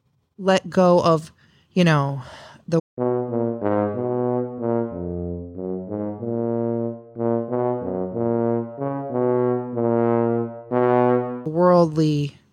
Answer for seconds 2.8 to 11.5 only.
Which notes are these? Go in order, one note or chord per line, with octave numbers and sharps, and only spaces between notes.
B2
A#2
G#2
B2
A#2
F2
F#2
G#2
A#2
A#2
B2
F#2
A#2
C#3
B2
A#2
B2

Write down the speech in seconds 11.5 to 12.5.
worldly